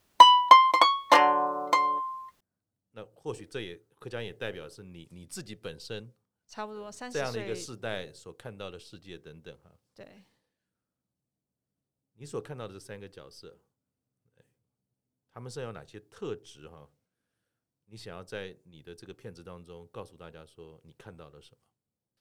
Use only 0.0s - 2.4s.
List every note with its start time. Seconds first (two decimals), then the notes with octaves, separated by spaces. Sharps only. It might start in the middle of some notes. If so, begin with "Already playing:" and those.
0.20 B5
0.51 C6
0.74 C6
0.81 C#6
1.12 D3 F#3 A#3 D4 C6
1.73 C6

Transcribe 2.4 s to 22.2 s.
那或许这也柯佳嬿也代表是你你自己本身差不多三十这样的一个世代所看到的世界等等哈。对，你所看到的这三个角色，他们身上有哪些特质哈？你想要在你的这个片子当中告诉大家说你看到了什么？